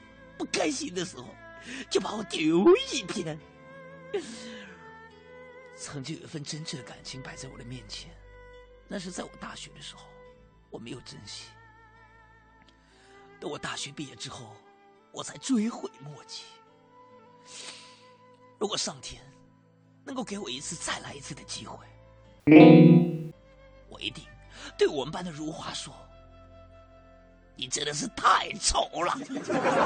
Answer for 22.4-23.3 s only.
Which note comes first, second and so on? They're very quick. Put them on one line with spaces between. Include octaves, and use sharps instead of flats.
D3 D#3 F3 B3